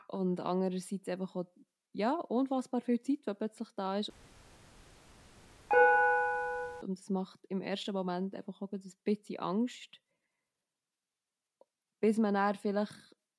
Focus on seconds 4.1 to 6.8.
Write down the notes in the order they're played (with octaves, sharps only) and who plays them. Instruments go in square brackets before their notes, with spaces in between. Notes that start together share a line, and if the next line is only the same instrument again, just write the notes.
[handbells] B4 G#5